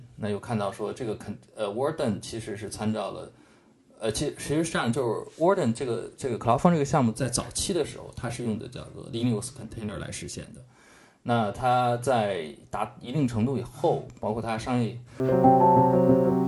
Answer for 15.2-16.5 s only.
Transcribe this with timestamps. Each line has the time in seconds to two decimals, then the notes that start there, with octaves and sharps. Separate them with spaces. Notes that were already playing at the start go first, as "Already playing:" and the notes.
Already playing: C3
15.29 F#3 C4
15.44 C3 G5
15.60 F#3 C4 A5
15.76 C3
15.93 F#3 C4
16.09 C3
16.25 F#3 C4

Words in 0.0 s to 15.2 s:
那又看到说这个 con 呃 Warden 其实是参照了，呃，其实实际上就是 Warden 这个这个 Cloud Fun 这个项目在早期的时候，它是用的叫做 Linux container 来实现的。那它在达一定程度以后，包括它商业